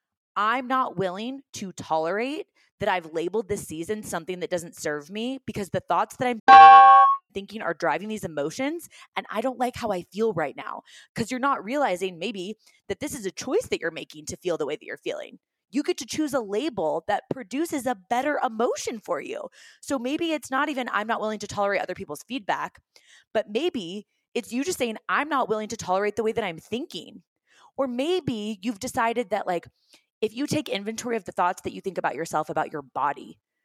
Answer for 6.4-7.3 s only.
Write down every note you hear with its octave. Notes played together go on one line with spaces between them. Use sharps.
C#5 G5 C#6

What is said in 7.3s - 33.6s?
thinking are driving these emotions and I don't like how I feel right now. Because you're not realizing maybe that this is a choice that you're making to feel the way that you're feeling. You get to choose a label that produces a better emotion for you. So maybe it's not even, I'm not willing to tolerate other people's feedback, but maybe it's you just saying, I'm not willing to tolerate the way that I'm thinking. Or maybe you've decided that, like, if you take inventory of the thoughts that you think about yourself, about your body